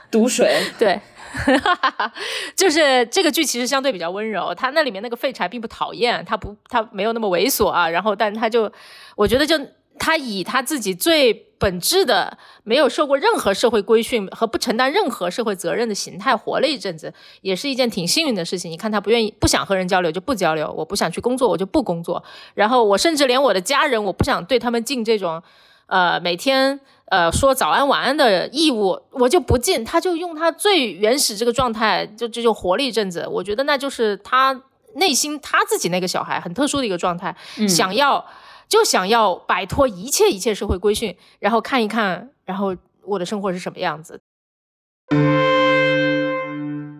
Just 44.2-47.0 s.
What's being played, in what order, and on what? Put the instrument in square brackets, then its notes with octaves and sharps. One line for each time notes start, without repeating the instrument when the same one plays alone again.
[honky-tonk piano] D3 [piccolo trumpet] C5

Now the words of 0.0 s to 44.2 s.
毒水， 对，就是这个剧其实相对比较温柔，他那里面那个废柴并不讨厌，他不他没有那么猥琐啊，然后但他就我觉得就他以他自己最本质的没有受过任何社会规训和不承担任何社会责任的形态活了一阵子，也是一件挺幸运的事情。你看他不愿意不想和人交流就不交流，我不想去工作我就不工作，然后我甚至连我的家人我不想对他们尽这种呃每天。呃，说早安晚安的义务，我就不尽，他就用他最原始这个状态，就这就活了一阵子。我觉得那就是他内心他自己那个小孩很特殊的一个状态，想要就想要摆脱一切一切社会规训，然后看一看，然后我的生活是什么样子。